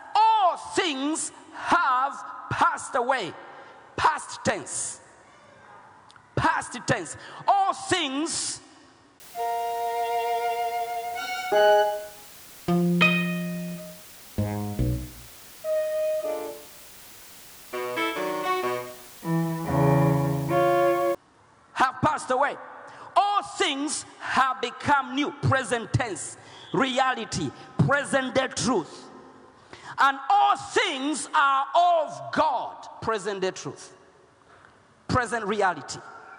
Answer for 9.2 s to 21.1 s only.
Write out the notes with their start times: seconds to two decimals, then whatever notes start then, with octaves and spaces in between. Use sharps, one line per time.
9.33 A#4 F5
11.13 F#5 F6
11.52 G#4 D#5 F#6
12.68 F3
13.02 D#5
14.38 G#2
14.79 B1
15.65 D#5
16.23 A#2 D4 F4 G#4 A4 D5
17.72 B2
17.97 E4 A4
18.15 D#3 F#3 D4
18.44 F#4
18.62 B2
19.23 E3
19.64 E2 C#3
20.49 F4 C#5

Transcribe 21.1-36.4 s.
have passed away. All things have become new. Present tense. Reality. Present day truth. And all things are of God. Present day truth present reality.